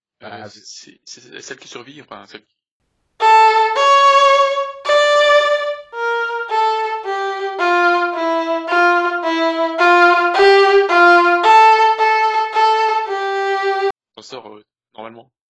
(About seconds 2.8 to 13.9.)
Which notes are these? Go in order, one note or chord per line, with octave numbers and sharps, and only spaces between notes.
A4
C#5
D5
A#4
A4
G4
F4
E4
F4
E4
F4
G4
F4
A4
A4
A4
G4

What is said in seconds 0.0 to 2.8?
Ah, Euh, c'est c'est celle qui survit, enfin, celle qui